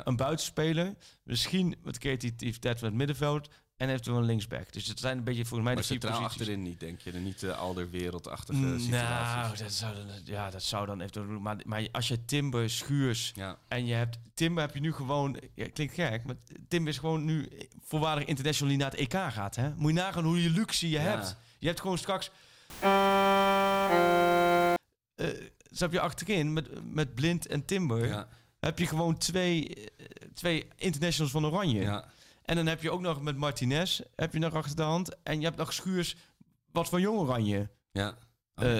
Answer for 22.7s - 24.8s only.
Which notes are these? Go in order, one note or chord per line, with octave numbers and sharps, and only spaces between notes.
G3
F3